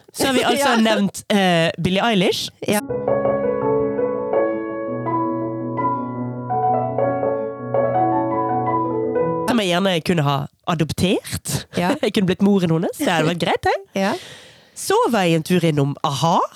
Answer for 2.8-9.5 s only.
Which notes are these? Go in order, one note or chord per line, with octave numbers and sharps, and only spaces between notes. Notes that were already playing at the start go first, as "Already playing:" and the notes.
Already playing: C#4
C#2 B4
C#2 C#5
C#2 C#5
A3 B4
C#3 A4
C#2
A3 B4
A3
E4 C#5
A3
A3
B2
E4 B5
B2
E4
B2
C#4 B5
B2
B2
B2
A3 F#5
F#5
B2 E5
C#4
C#5
C#4
A3 C#5
A3
B2
B2 C#5
E5
E4 F#5
C#4 A5
A3 B5
B2 F#5
E4 B5
B3
A4
B3
B4
E3